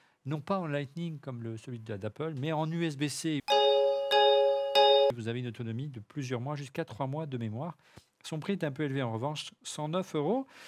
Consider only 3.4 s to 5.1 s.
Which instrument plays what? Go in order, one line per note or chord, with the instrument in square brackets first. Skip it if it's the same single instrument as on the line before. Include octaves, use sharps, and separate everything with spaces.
[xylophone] G#4 C#5 G#5
G#4 C#5 G#5
G#4 C#5 G#5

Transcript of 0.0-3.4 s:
non pas en Lightning comme celui d'Apple, mais en USB-C.